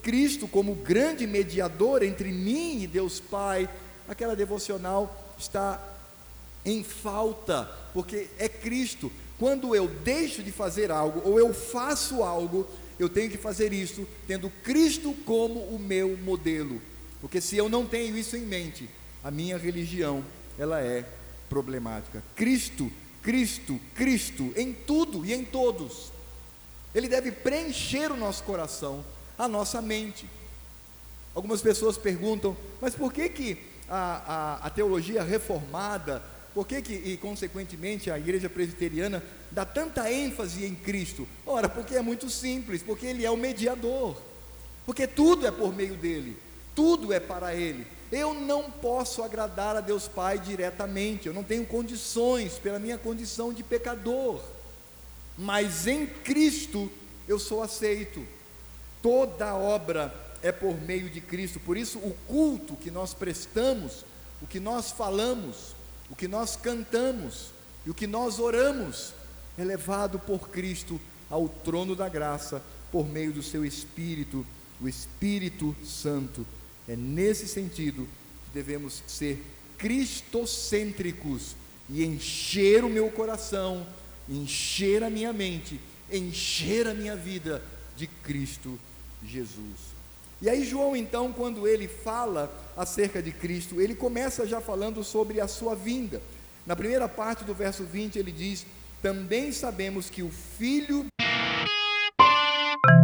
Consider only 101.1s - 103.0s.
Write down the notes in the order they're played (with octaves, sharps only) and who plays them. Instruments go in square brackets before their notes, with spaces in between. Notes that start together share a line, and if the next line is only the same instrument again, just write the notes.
[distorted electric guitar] E3 A#3
G#4
[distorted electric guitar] D4 D5 [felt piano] C6
[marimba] C3 E3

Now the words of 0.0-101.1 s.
Cristo como grande mediador entre mim e Deus Pai, aquela devocional está em falta, porque é Cristo. Quando eu deixo de fazer algo ou eu faço algo, eu tenho que fazer isso tendo Cristo como o meu modelo. Porque se eu não tenho isso em mente, a minha religião, ela é problemática. Cristo, Cristo, Cristo, em tudo e em todos. Ele deve preencher o nosso coração, a nossa mente. Algumas pessoas perguntam, mas por que que a, a, a teologia reformada, por que que, e consequentemente a igreja presbiteriana dá tanta ênfase em Cristo? Ora, porque é muito simples, porque Ele é o mediador, porque tudo é por meio dele tudo é para Ele. Eu não posso agradar a Deus Pai diretamente, eu não tenho condições pela minha condição de pecador, mas em Cristo eu sou aceito. Toda obra é por meio de Cristo, por isso o culto que nós prestamos, o que nós falamos, o que nós cantamos e o que nós oramos é levado por Cristo ao trono da graça por meio do seu Espírito, o Espírito Santo é nesse sentido que devemos ser cristocêntricos e encher o meu coração, encher a minha mente, encher a minha vida de Cristo Jesus. E aí, João, então, quando ele fala acerca de Cristo, ele começa já falando sobre a sua vinda. Na primeira parte do verso 20, ele diz: Também sabemos que o Filho